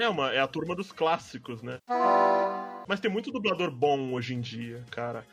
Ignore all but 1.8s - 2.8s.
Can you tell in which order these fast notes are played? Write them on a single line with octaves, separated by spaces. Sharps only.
B3 E4 F4 G3